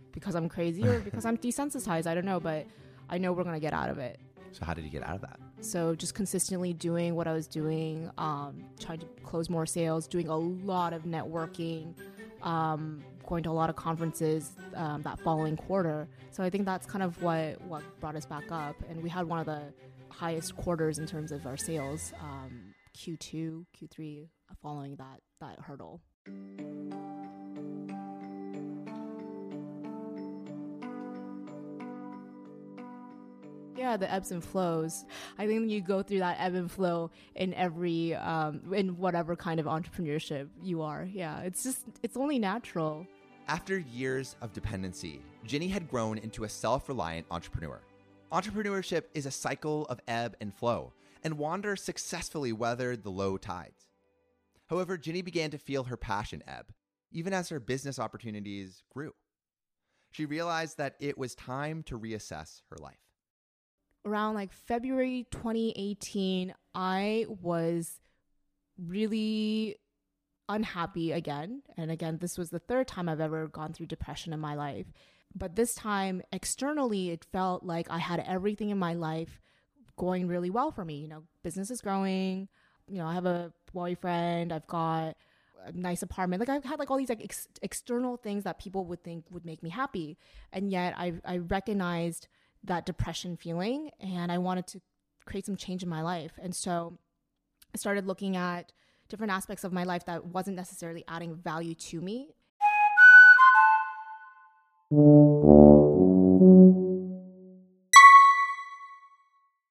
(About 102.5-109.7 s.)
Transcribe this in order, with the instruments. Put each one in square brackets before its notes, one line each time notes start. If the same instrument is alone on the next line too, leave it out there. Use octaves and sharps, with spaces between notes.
[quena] G#5
F#6
C6
A5
[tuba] D3
D2
F#2
F#3
[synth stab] C#6 B6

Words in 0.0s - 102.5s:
because I'm crazy or because I'm desensitized. I don't know, but I know we're going to get out of it. So, how did you get out of that? So, just consistently doing what I was doing, um, trying to close more sales, doing a lot of networking, um, going to a lot of conferences um, that following quarter. So, I think that's kind of what what brought us back up, and we had one of the highest quarters in terms of our sales. Um, Q2, Q3, following that that hurdle. Yeah, the ebbs and flows. I think you go through that ebb and flow in every, um, in whatever kind of entrepreneurship you are. Yeah, it's just, it's only natural. After years of dependency, Ginny had grown into a self reliant entrepreneur. Entrepreneurship is a cycle of ebb and flow, and Wandr successfully weathered the low tides. However, Ginny began to feel her passion ebb, even as her business opportunities grew. She realized that it was time to reassess her life. Around like February 2018, I was really unhappy again. And again, this was the third time I've ever gone through depression in my life. But this time, externally, it felt like I had everything in my life going really well for me. You know, business is growing. You know, I have a boyfriend. I've got a nice apartment. Like I've had like all these like ex- external things that people would think would make me happy, and yet I I recognized that depression feeling, and I wanted to create some change in my life, and so I started looking at different aspects of my life that wasn't necessarily adding value to me,